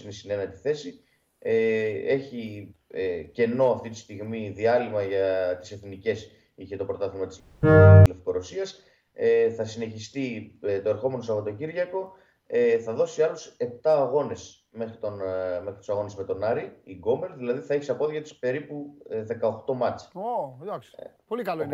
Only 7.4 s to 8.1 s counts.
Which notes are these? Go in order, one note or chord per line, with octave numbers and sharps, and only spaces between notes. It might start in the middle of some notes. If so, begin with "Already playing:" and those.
G2 D#3